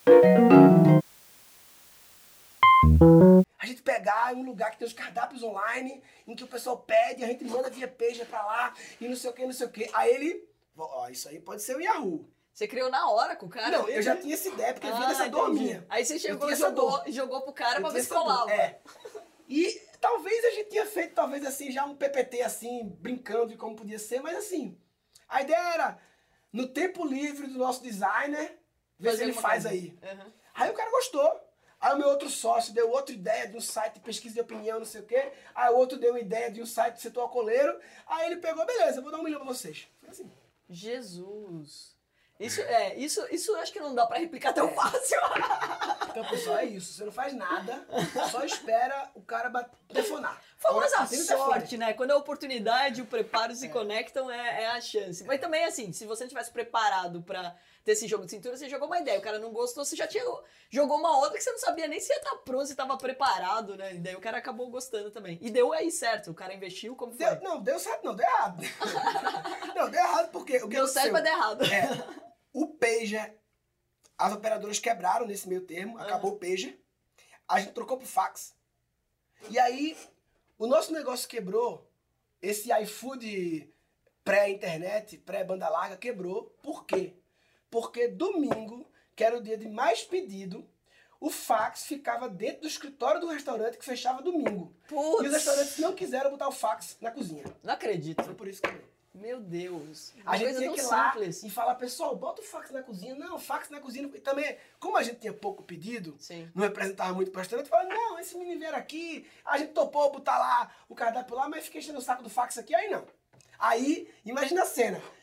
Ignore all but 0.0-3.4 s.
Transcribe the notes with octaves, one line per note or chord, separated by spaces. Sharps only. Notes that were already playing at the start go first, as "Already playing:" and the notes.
D4 F4 A#4 B4
F#3 D#5 C7
A#3 A#4
D#3 G#3 C#4 F#4 A#4 E5
E3
D#3 C5
C6
D#2
E3
F#3